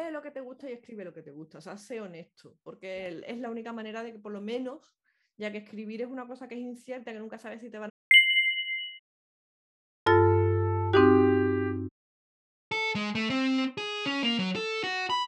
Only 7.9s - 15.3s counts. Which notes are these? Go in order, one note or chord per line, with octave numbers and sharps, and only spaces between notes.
C7 F#7
G2 F4 A4 A6
C4 D#4 F#4 G4
A4
G#3
A3
C4
G#4
C#4
A#3
F#3
A4
F#4
B5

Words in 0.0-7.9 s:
Lee lo que te gusta y escribe lo que te gusta, o sea, sé honesto, porque es la única manera de que por lo menos, ya que escribir es una cosa que es incierta, que nunca sabes si te van